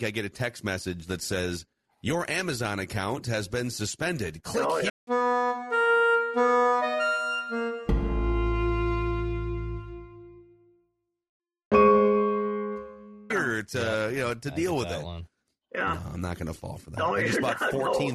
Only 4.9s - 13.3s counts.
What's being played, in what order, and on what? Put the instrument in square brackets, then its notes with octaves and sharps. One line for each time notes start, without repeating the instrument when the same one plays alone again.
[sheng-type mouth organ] B3
A#4
B3
D#5
F6
A#3
[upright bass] A1 [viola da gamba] F4
[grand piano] G#3 C5 C#6 D#7